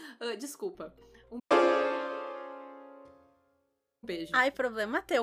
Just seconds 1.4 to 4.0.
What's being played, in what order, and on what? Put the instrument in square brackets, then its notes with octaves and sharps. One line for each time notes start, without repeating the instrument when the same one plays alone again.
[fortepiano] C#4 F4 G#4 A4 C5 D5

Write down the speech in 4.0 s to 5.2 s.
beijo. Ai, problema teu.